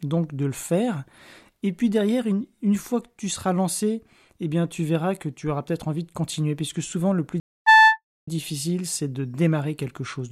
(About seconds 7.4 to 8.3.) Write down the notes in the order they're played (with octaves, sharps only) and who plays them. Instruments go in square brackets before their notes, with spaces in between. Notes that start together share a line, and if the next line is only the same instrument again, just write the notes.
[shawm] A5